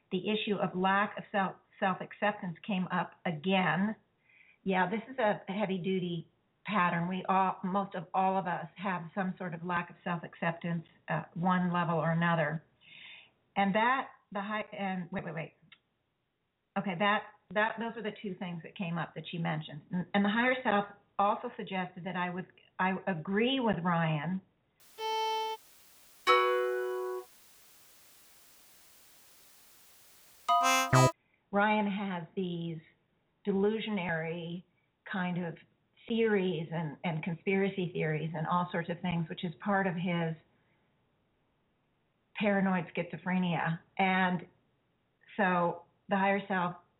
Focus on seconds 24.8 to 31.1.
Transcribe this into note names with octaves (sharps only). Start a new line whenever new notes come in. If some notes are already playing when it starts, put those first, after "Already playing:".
A4
F#4 G#4 B4 E6
F5 B5 D#6
C4
C3 E4 D#5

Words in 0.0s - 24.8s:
the issue of lack of self self acceptance came up again. Yeah, this is a heavy duty pattern. We all, most of all of us, have some sort of lack of self-acceptance at one level or another, and that the high and wait, wait, wait. Okay, that that those are the two things that came up that she mentioned, and, and the higher self also suggested that I would I agree with Ryan.